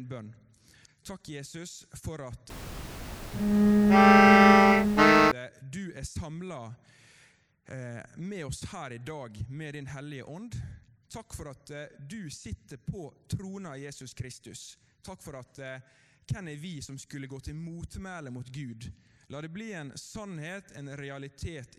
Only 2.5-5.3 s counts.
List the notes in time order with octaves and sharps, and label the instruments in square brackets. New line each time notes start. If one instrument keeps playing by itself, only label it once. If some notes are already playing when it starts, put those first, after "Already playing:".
[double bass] G#3
[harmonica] G3 A3 G4
D#3 A3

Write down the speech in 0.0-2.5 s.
en bønn. Takk, Jesus, for at